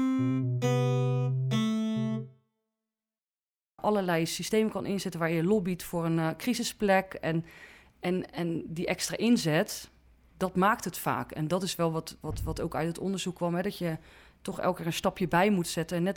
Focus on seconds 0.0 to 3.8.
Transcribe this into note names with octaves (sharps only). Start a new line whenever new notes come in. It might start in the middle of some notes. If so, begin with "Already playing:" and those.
Already playing: C4
B2
C3
B2
C3 B3
A3
C3
C3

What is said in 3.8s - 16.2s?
allerlei systemen kan inzetten waar je lobbyt voor een uh, crisisplek. En, en, en die extra inzet, dat maakt het vaak. En dat is wel wat, wat, wat ook uit het onderzoek kwam, hè, dat je toch elke keer een stapje bij moet zetten en net